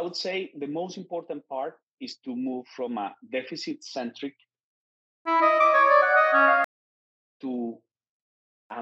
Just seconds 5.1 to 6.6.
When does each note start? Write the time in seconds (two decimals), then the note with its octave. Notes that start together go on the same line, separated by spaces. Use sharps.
5.27 E4
5.42 D#5
5.60 D6
5.74 C#5
5.89 D5
6.03 F#5
6.16 D#5
6.33 C#4
6.47 F5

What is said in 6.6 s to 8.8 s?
to a